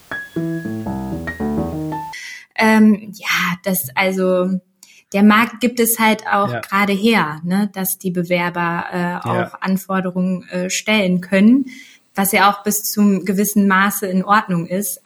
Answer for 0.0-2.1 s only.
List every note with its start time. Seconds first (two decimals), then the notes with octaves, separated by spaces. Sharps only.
0.11 G#6
0.36 E3
0.65 A2
0.86 C2
1.12 E2
1.27 A#6
1.40 D2
1.57 E2
1.72 D#3
1.92 A5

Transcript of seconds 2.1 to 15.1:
ähm, ja, das also der Markt gibt es halt auch ja. gerade her, ne, dass die Bewerber äh, auch ja. Anforderungen äh, stellen können, was ja auch bis zum gewissen Maße in Ordnung ist.